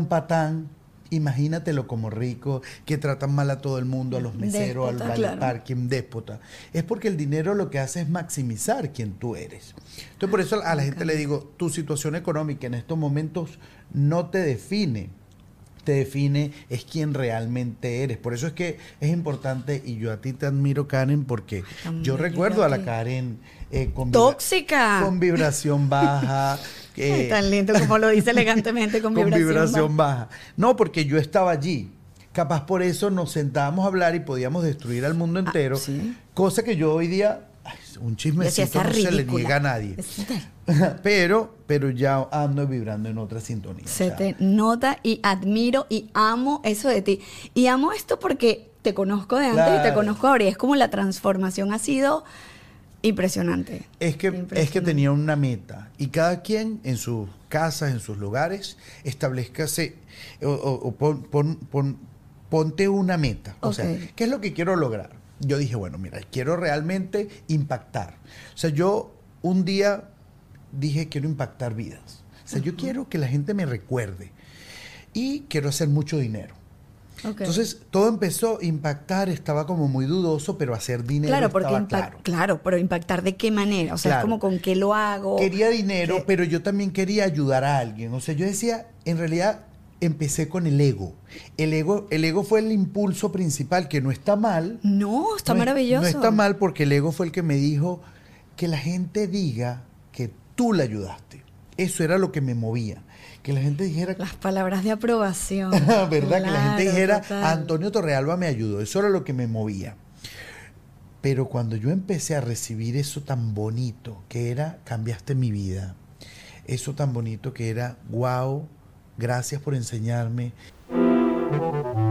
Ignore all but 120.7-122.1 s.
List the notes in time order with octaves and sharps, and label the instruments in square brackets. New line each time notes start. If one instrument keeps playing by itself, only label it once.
[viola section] F3 B3 E4 G4
[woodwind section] D3
E3
D3
B2
A2